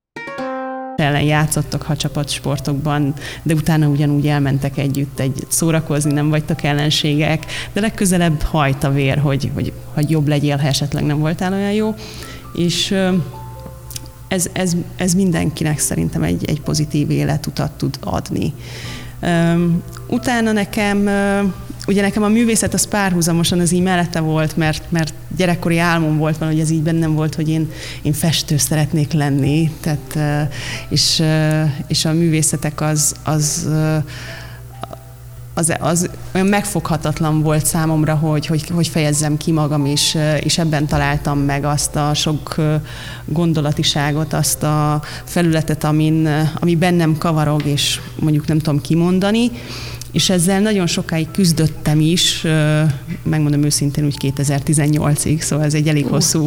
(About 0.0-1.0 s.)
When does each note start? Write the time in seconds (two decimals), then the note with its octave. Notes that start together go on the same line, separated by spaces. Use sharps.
0.16 A#4
0.27 C#5
0.38 C4